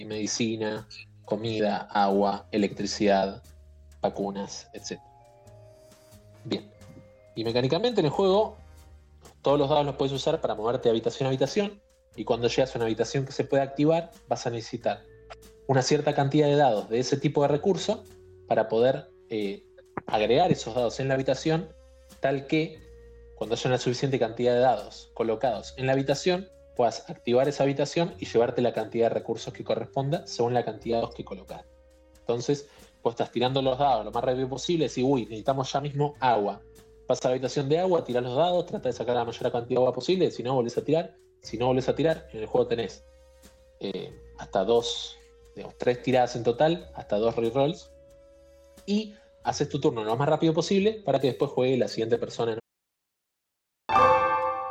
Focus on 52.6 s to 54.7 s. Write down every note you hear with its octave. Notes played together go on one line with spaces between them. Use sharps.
C5 G5 A5 C#6 D6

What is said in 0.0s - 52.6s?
Medicina, comida, agua, electricidad, vacunas, etc. Bien. Y mecánicamente en el juego, todos los dados los puedes usar para moverte de habitación a habitación. Y cuando llegas a una habitación que se puede activar, vas a necesitar una cierta cantidad de dados de ese tipo de recurso para poder eh, agregar esos dados en la habitación, tal que cuando haya una suficiente cantidad de dados colocados en la habitación, puedas activar esa habitación y llevarte la cantidad de recursos que corresponda según la cantidad de dados que colocar. Entonces, vos estás tirando los dados lo más rápido posible, decís, uy, necesitamos ya mismo agua. Vas a la habitación de agua, tirás los dados, trata de sacar la mayor cantidad de agua posible, si no, volvés a tirar. Si no volvés a tirar, en el juego tenés eh, hasta dos, digamos, tres tiradas en total, hasta dos rerolls. Y haces tu turno lo más rápido posible para que después juegue la siguiente persona en